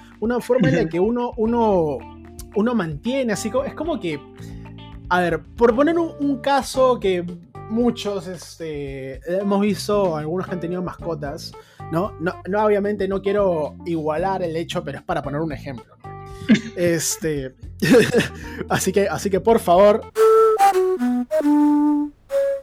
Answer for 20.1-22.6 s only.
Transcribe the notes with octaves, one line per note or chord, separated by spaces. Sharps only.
A4
G5
F#4
B3
D#5
D4
C#5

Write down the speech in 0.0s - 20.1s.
una forma en la que uno, uno, uno mantiene, así como, es como que, a ver, por poner un, caso que muchos este, hemos visto, algunos que han tenido mascotas, ¿no? ¿no? No, obviamente no quiero igualar el hecho, pero es para poner un ejemplo, Este, así, que, así que por favor,